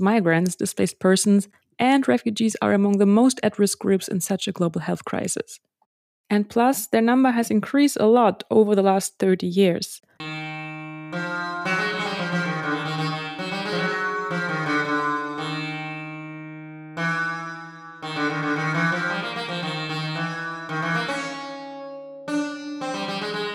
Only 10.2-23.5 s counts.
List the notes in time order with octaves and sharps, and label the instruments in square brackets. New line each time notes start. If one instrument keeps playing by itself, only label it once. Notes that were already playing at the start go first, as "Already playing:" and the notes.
Already playing: [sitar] D#3
F3
F#3
G#3
F#3
G#3
G3
F3
F3
D#3
D3
D#3
D#3
D#3
D#3
F#3
G3
G#3
F3
F#3
F3
D#3
D3
D3
D#3
E3
D#3
D3
D#3
D3
D#3
E3
F3
G3
A#3
A#3
F3
D#3
D#3
E3
D#3
E3
A#3
C#4
D4
C4
G3
G3
G#3
G#3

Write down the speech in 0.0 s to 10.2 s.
migrants, displaced persons, and refugees are among the most at risk groups in such a global health crisis. And plus, their number has increased a lot over the last 30 years.